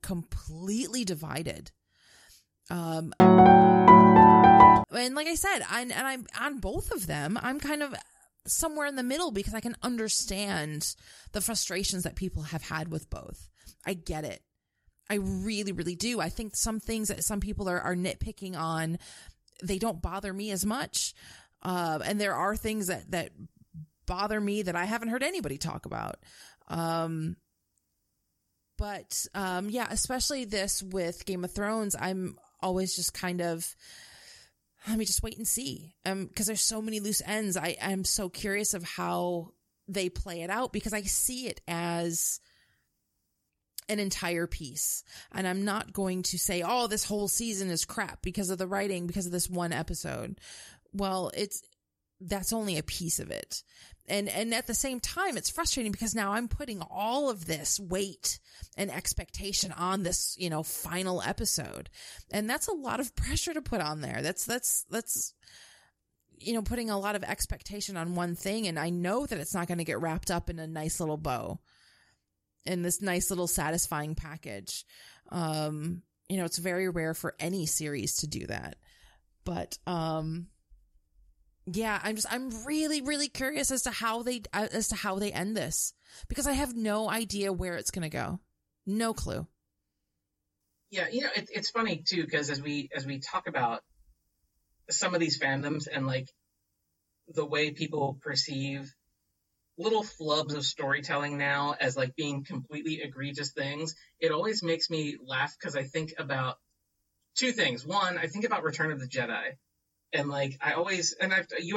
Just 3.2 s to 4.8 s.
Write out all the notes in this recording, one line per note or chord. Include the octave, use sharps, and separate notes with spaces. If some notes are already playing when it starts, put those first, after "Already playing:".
Already playing: A2 F#3 F#5
F#5
G5
A2 F#3 B5
A5
G5
B5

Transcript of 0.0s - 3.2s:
completely divided. Um,